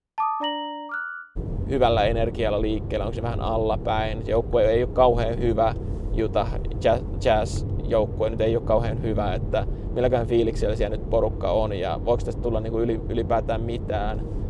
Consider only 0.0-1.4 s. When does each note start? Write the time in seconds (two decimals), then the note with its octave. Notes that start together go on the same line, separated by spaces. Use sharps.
0.18 A5 D6 D#6
0.40 D4 D5 A#5 A#6 F#7
0.89 D6 F6 F#6